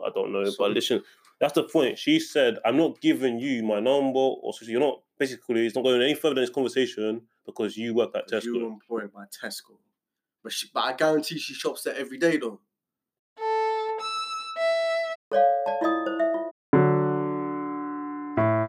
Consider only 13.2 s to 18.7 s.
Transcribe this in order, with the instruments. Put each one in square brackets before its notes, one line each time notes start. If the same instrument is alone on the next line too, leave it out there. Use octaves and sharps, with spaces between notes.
[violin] A4
E6
E5
[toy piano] A4 C#5 D5 F5
D5 A5
E4 F4 D5 D#5 D#6
C5
E5
F4
[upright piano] D3 F#3
A2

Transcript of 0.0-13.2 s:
I don't know, but listen, that's the point. She said, "I'm not giving you my number, or so you're not basically. It's not going any further than this conversation because you work at Tesco. You were Tesco. employed by Tesco, but she, but I guarantee she shops there every day though.